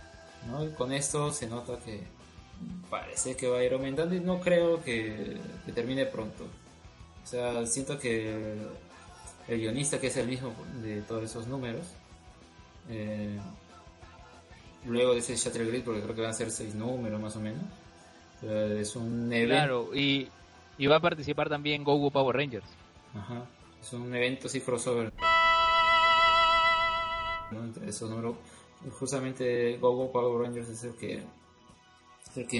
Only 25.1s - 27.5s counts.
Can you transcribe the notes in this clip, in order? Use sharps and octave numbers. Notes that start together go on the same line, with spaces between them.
E5 B5